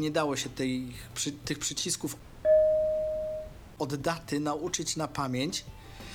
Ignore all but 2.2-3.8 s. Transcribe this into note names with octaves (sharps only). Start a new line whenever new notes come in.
D#5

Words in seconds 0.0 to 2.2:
nie dało się tej, przy, tych przycisków